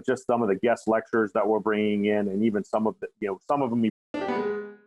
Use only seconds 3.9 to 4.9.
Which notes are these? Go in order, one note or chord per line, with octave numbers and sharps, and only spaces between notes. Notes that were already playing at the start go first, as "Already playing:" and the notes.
D4
G4
B3
G#3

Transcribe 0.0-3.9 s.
just some of the guest lectures that we're bringing in, and even some of the you know some of them we